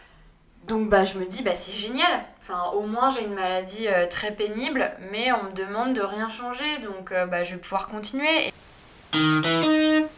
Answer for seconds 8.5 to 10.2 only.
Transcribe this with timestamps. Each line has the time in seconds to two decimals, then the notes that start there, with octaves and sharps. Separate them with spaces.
9.14 D#3
9.45 E3
9.63 D#4